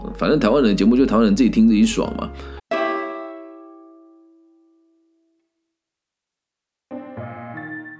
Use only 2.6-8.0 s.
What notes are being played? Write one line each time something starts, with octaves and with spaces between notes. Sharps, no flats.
E4 G4 C#5 E5
C4 D4
A#2 D#5
D#3 A6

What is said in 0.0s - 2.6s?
反正台湾人的节目就台湾人自己听自己爽嘛。